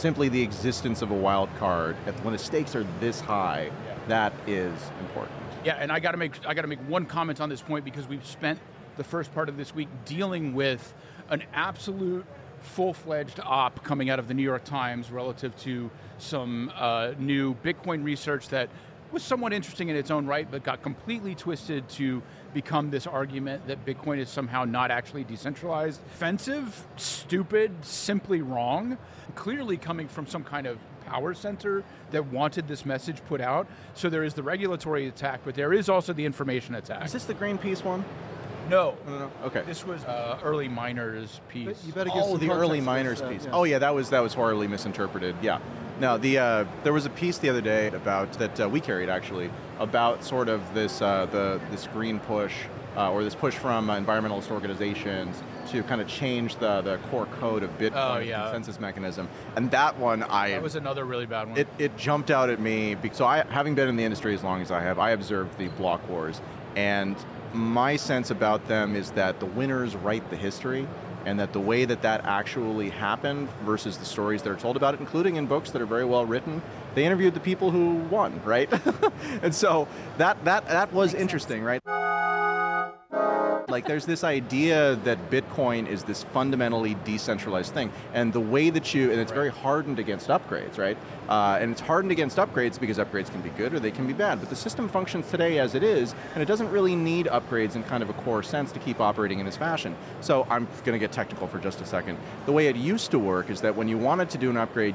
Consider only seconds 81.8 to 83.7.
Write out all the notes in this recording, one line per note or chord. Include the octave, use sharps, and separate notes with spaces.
F3 G#4 F#5
F3 G#3 A3 C#4 D#4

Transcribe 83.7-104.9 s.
Like there's this idea that Bitcoin is this fundamentally decentralized thing, and the way that you and it's very hardened against upgrades, right? Uh, and it's hardened against upgrades because upgrades can be good or they can be bad. But the system functions today as it is, and it doesn't really need upgrades in kind of a core sense to keep operating in this fashion. So I'm going to get technical for just a second. The way it used to work is that when you wanted to do an upgrade,